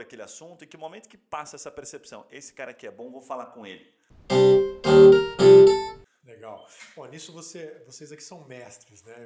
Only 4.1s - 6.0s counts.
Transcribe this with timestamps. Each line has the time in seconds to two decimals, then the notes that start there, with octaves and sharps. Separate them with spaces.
4.30 C3 G3 D4 C5
4.84 D#2 D#3 G3 D4 C5
5.12 A#4
5.39 F2 C3 G3 D4 A4
5.67 A4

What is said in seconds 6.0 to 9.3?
Legal. Bom, nisso você, vocês aqui são mestres, né?